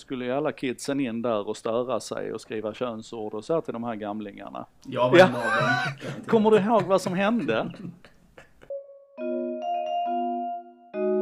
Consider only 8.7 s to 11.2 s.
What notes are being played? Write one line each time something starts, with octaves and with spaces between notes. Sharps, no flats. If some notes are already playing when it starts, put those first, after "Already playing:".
Already playing: C#5
B3 F4 D#5
F5
D#5
F5
B3 F4 F5
G#3 D#4 F#4 D#5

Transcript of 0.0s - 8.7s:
skulle ju alla kidsen in där och störa sig och skriva könsord och så här till de här gamlingarna. Jag var Ja. en av dem. Kommer du ihåg vad som hände?